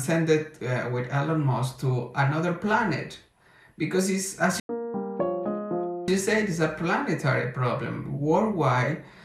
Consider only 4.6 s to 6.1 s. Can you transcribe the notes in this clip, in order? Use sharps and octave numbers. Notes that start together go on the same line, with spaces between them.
A#3
G3
F3 C#5
G#3
F3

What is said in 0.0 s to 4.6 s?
send it uh, with Elon Musk to another planet. Because it's as